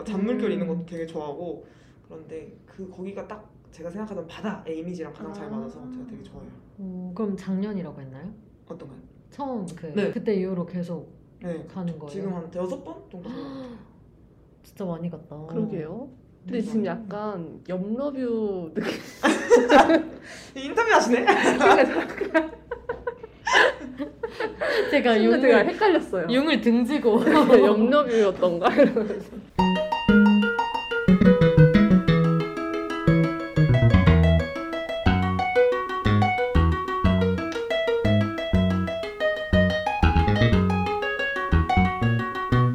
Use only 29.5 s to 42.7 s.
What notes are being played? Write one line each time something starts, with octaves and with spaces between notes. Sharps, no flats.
F#3 A#5
D#5
A#5
G#3 A#4
A#5
A#4
A#5
A#5
A#4
F#3 G#4
G#3
F#3 B4
E3 B4
D#3 B4
G#3 E4
F#3 E4
E3 G#4
E4
G#4
E4
G#4
E4
E3 C#5
E4
C#5
D#3 C#5
B2
E5
A#2
F#2 C#5
E2 A#4
E5
C#5
E4
E5
E5
F#2 F#5
F#4
F#5
B4
F#4
F#4
G#2 F#4
F#5
B4
E2 F#4
F#4
F#4
F#2 E5
A#4
E4
A#4
E5
A#4
G#2 E5
E4
E5
F#2 E5
E4
E5
G#4
D#5
D#5
F#2 D#5
D#5
G#5
E2 G#5
E2
G#4
G#2
D#5
A#2
F#2 G#4
G#5
G#4
C#5
C#5
F#4
E2 F#4
F#5
F#2
F#4
A#2 C#5
F#4
F#4
B2 F#4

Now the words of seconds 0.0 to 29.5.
잔물결 음. 있는 것도 되게 좋아하고 그런데 그 거기가 딱 제가 생각하던 바다의 이미지랑 가장 잘 아. 맞아서 제가 되게 좋아해요. 오, 그럼 작년이라고 했나요? 어떤가요? 처음 그 네. 그때 이후로 계속 네. 가는 거예요. 지금 한 대여섯 번 정도 같아요. 진짜 많이 갔다. 그러게요. 근데 음. 지금 약간 염러뷰 느낌. 인터뷰 하시네? 제가 순간 제가 융을 헷갈렸어요. 융을 등지고 이러면서.